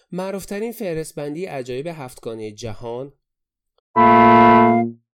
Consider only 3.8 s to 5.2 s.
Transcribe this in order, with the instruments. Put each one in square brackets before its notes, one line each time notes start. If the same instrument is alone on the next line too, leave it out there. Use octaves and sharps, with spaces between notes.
[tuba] A#2 [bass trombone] A3 [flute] F5 [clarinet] B5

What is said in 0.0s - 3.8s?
معروفترین فهرستبندی عجایب هفتگانه جهان